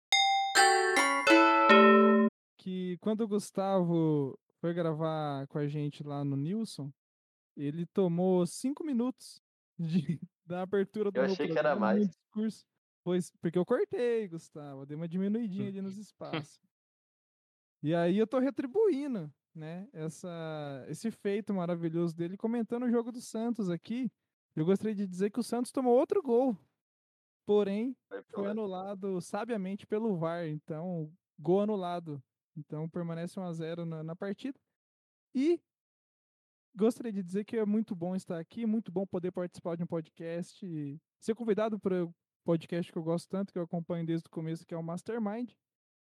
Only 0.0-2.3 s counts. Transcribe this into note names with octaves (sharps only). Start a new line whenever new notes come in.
G5
A3 F#4 G4 G6 A6
C#4 B5 C7
E4 A4 C#5
A3 G4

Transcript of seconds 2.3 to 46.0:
que quando o Gustavo foi gravar com a gente lá no Nilson, ele tomou cinco minutos de, da abertura do Eu meu achei que era mais. discurso. Pois, porque eu cortei, Gustavo, dei uma diminuidinha ali nos espaços. E aí eu tô retribuindo, né, essa, esse feito maravilhoso dele comentando o jogo do Santos aqui. Eu gostaria de dizer que o Santos tomou outro gol. Porém, foi anulado sabiamente pelo VAR, então gol anulado. Então permanece 1 a 0 na, na partida. E gostaria de dizer que é muito bom estar aqui, muito bom poder participar de um podcast, ser convidado para o podcast que eu gosto tanto, que eu acompanho desde o começo, que é o Mastermind.